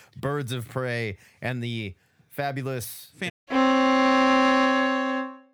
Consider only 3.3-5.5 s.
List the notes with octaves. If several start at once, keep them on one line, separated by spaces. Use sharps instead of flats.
C4 C#5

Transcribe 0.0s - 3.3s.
Birds of Prey and the fabulous Fantabulous.